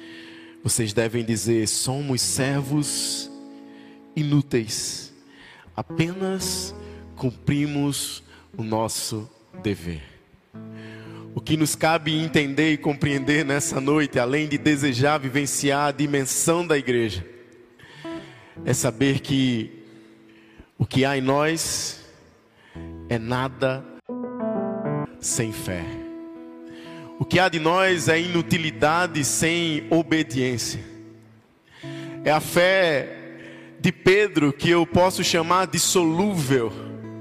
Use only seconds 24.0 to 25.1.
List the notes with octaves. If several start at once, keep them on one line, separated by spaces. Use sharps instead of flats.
B3
B3
A3
G3
D3